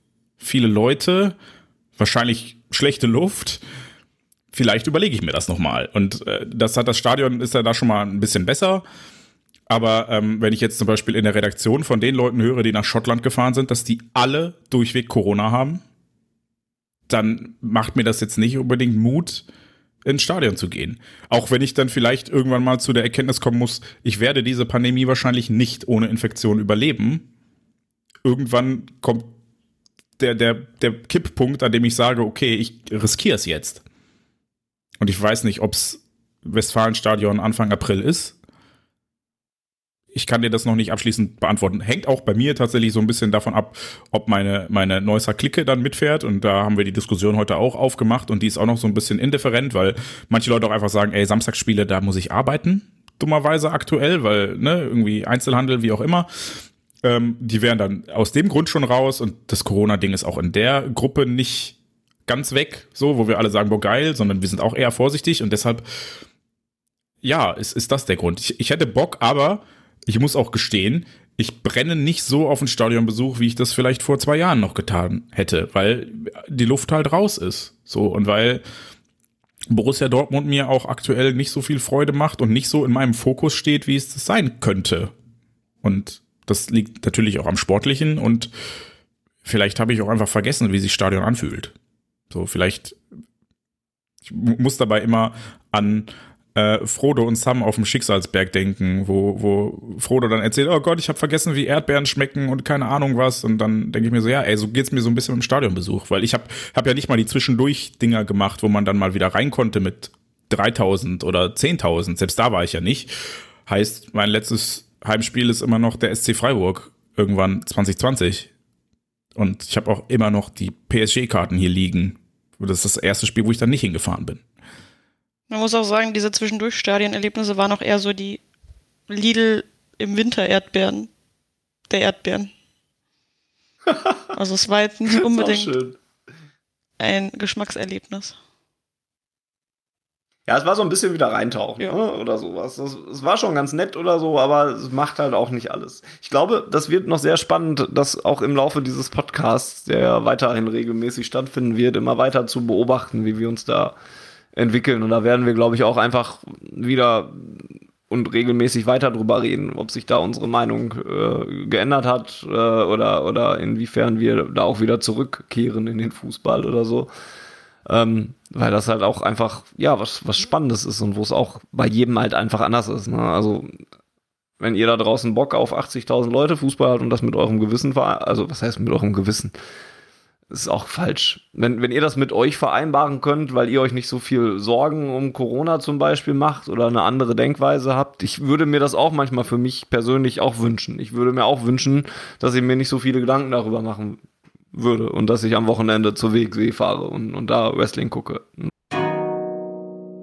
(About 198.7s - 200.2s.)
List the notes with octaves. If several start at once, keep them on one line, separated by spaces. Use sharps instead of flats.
D#3 F#3 B3 D#4 F#4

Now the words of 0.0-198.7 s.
viele Leute, wahrscheinlich schlechte Luft. Vielleicht überlege ich mir das nochmal. Und äh, das hat das Stadion, ist ja da schon mal ein bisschen besser. Aber ähm, wenn ich jetzt zum Beispiel in der Redaktion von den Leuten höre, die nach Schottland gefahren sind, dass die alle durchweg Corona haben, dann macht mir das jetzt nicht unbedingt Mut, ins Stadion zu gehen. Auch wenn ich dann vielleicht irgendwann mal zu der Erkenntnis kommen muss, ich werde diese Pandemie wahrscheinlich nicht ohne Infektion überleben. Irgendwann kommt der, der, der Kipppunkt, an dem ich sage, okay, ich riskiere es jetzt. Und ich weiß nicht, ob es Westfalenstadion Anfang April ist ich kann dir das noch nicht abschließend beantworten. Hängt auch bei mir tatsächlich so ein bisschen davon ab, ob meine, meine Neusser Clique dann mitfährt. Und da haben wir die Diskussion heute auch aufgemacht und die ist auch noch so ein bisschen indifferent, weil manche Leute auch einfach sagen, ey, Samstagsspiele, da muss ich arbeiten. Dummerweise aktuell, weil, ne, irgendwie Einzelhandel, wie auch immer. Ähm, die wären dann aus dem Grund schon raus und das Corona-Ding ist auch in der Gruppe nicht ganz weg, so, wo wir alle sagen, boah, geil, sondern wir sind auch eher vorsichtig und deshalb, ja, ist, ist das der Grund. Ich, ich hätte Bock, aber ich muss auch gestehen, ich brenne nicht so auf einen Stadionbesuch, wie ich das vielleicht vor zwei Jahren noch getan hätte, weil die Luft halt raus ist. So, und weil Borussia Dortmund mir auch aktuell nicht so viel Freude macht und nicht so in meinem Fokus steht, wie es sein könnte. Und das liegt natürlich auch am Sportlichen und vielleicht habe ich auch einfach vergessen, wie sich Stadion anfühlt. So, vielleicht, ich muss dabei immer an äh, Frodo und Sam auf dem Schicksalsberg denken, wo, wo Frodo dann erzählt, oh Gott, ich habe vergessen, wie Erdbeeren schmecken und keine Ahnung was. Und dann denke ich mir so, ja, ey, so geht's mir so ein bisschen im Stadionbesuch, weil ich habe hab ja nicht mal die Zwischendurch-Dinger gemacht, wo man dann mal wieder rein konnte mit 3000 oder 10.000. Selbst da war ich ja nicht. Heißt, mein letztes Heimspiel ist immer noch der SC Freiburg, irgendwann 2020. Und ich habe auch immer noch die PSG-Karten hier liegen. Das ist das erste Spiel, wo ich dann nicht hingefahren bin. Man muss auch sagen, diese Zwischendurch-Stadienerlebnisse waren auch eher so die Lidl im Winter Erdbeeren der Erdbeeren. also es war jetzt nicht unbedingt ein Geschmackserlebnis. Ja, es war so ein bisschen wieder reintauchen ja. ne? oder sowas. Es war schon ganz nett oder so, aber es macht halt auch nicht alles. Ich glaube, das wird noch sehr spannend, das auch im Laufe dieses Podcasts, der weiterhin regelmäßig stattfinden wird, immer weiter zu beobachten, wie wir uns da entwickeln. Und da werden wir, glaube ich, auch einfach wieder und regelmäßig weiter drüber reden, ob sich da unsere Meinung äh, geändert hat äh, oder, oder inwiefern wir da auch wieder zurückkehren in den Fußball oder so. Ähm, weil das halt auch einfach, ja, was, was Spannendes ist und wo es auch bei jedem halt einfach anders ist. Ne? Also, wenn ihr da draußen Bock auf 80.000 Leute Fußball habt und das mit eurem Gewissen, also was heißt mit eurem Gewissen? Ist auch falsch. Wenn, wenn ihr das mit euch vereinbaren könnt, weil ihr euch nicht so viel Sorgen um Corona zum Beispiel macht oder eine andere Denkweise habt, ich würde mir das auch manchmal für mich persönlich auch wünschen. Ich würde mir auch wünschen, dass ich mir nicht so viele Gedanken darüber machen würde und dass ich am Wochenende zur WXW fahre und, und da Wrestling gucke, ein